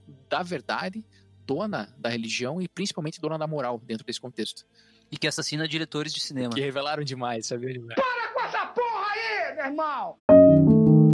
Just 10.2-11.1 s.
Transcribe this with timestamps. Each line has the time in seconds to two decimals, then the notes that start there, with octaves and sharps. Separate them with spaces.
10.29 F#2 D#5
10.47 D#3
10.67 A3
10.86 D#3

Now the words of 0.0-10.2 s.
da verdade, dona da religião e principalmente dona da moral dentro desse contexto. E que assassina diretores de cinema. Que revelaram demais, sabe? Para com essa porra aí, meu irmão!